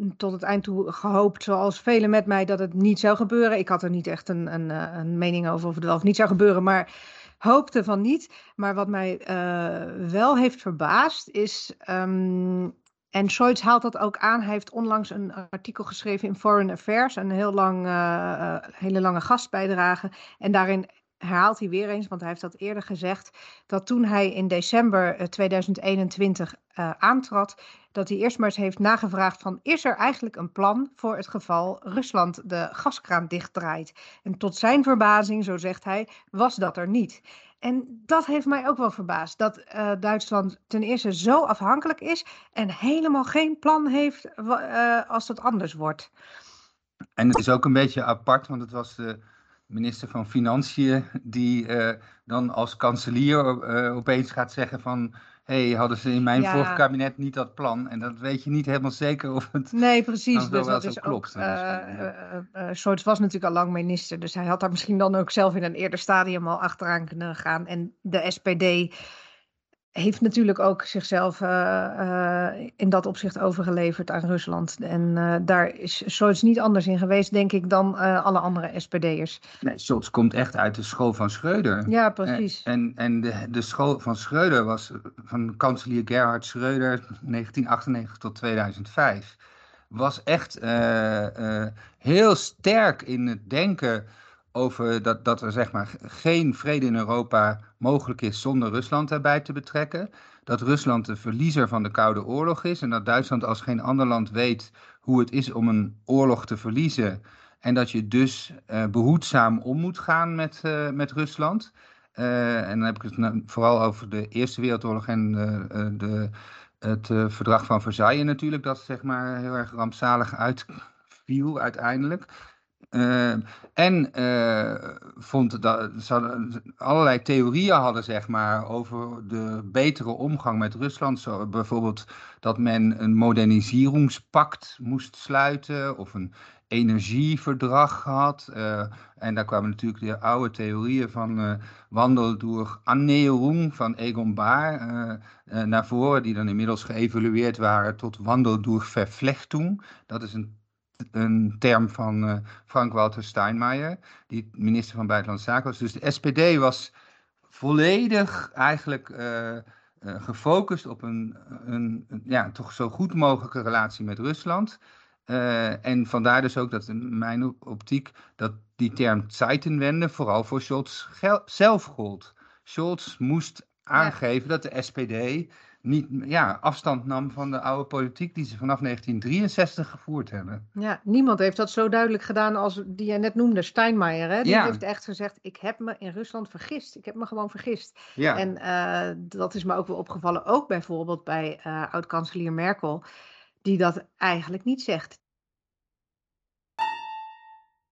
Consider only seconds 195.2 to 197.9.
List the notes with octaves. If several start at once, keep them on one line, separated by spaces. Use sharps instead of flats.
A5 A#5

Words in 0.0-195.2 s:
tot het eind toe gehoopt, zoals velen met mij, dat het niet zou gebeuren. Ik had er niet echt een, een, een mening over of het wel of niet zou gebeuren, maar hoopte van niet. Maar wat mij wel heeft verbaasd is um, en Scholz haalt dat ook aan. Hij heeft onlangs een artikel geschreven in Foreign Affairs, een heel lang, uh, hele lange gastbijdrage. En daarin herhaalt hij weer eens, want hij heeft dat eerder gezegd, dat toen hij in december 2021 uh, aantrad, dat hij eerst maar eens heeft nagevraagd van, is er eigenlijk een plan voor het geval Rusland de gaskraan dichtdraait? En tot zijn verbazing, zo zegt hij, was dat er niet. En dat heeft mij ook wel verbaasd. Dat uh, Duitsland ten eerste zo afhankelijk is en helemaal geen plan heeft als dat anders wordt. En het is ook een beetje apart, want het was de minister van Financiën die uh, dan als kanselier opeens gaat zeggen van hey, hadden ze in mijn ja. vorige kabinet niet dat plan? En dat weet je niet helemaal zeker of het. Nee, precies. Dus dat is klopt. Ook, uh, uh, Scholz was natuurlijk al lang minister, dus hij had daar misschien dan ook zelf in een eerder stadium al achteraan kunnen gaan. En de SPD heeft natuurlijk ook zichzelf uh, uh, in dat opzicht overgeleverd aan Rusland. En uh, daar is Scholz niet anders in geweest, denk ik, dan alle andere SPD'ers. Nee, Scholz komt echt uit de school van Schreuder. Ja, precies. En, en de, de school van Schreuder was van kanselier Gerhard Schreuder 1998 tot 2005. Was echt heel sterk in het denken over dat, dat er zeg maar geen vrede in Europa mogelijk is zonder Rusland erbij te betrekken. Dat Rusland de verliezer van de Koude Oorlog is en dat Duitsland als geen ander land weet hoe het is om een oorlog te verliezen. En dat je dus uh, behoedzaam om moet gaan met, uh, met Rusland. Uh, en dan heb ik het nou vooral over de Eerste Wereldoorlog en de, het verdrag van Versailles natuurlijk, dat zeg maar heel erg rampzalig uitviel uiteindelijk. Uh, en uh, vond dat ze allerlei theorieën hadden, zeg maar, over de betere omgang met Rusland. Zo, bijvoorbeeld dat men een moderniseringspact moest sluiten of een energieverdrag had. Uh, en daar kwamen natuurlijk de oude theorieën van wandel door Annäherung van Egon Bahr naar voren, die dan inmiddels geëvalueerd waren tot wandel door Verflechtung. Dat is een een term van uh, Frank-Walter Steinmeier, die minister van Buitenlandse Zaken was. Dus de SPD was volledig eigenlijk uh, uh, gefocust op een, een, een, ja, toch zo goed mogelijke relatie met Rusland. en vandaar dus ook dat in mijn optiek dat die term Zeitenwende vooral voor Scholz zelf gold. Scholz moest aangeven ja. dat de SPD niet ja, afstand nam van de oude politiek die ze vanaf 1963 gevoerd hebben. Ja, niemand heeft dat zo duidelijk gedaan als die jij net noemde, Steinmeier. Hè? Die ja. heeft echt gezegd, ik heb me in Rusland vergist. Ik heb me gewoon vergist. Ja. En uh, dat is me ook wel opgevallen, ook bijvoorbeeld bij uh, oud-kanselier Merkel die dat eigenlijk niet zegt.